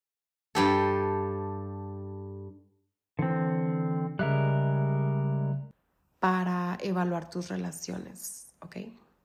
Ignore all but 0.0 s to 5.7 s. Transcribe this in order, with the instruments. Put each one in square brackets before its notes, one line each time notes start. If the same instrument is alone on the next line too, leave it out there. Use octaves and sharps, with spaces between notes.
[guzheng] G2 G4 A4
[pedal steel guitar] D3 C4 [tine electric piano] E3
[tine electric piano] C#3 E5 F#6 [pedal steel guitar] G3 G#3 A#4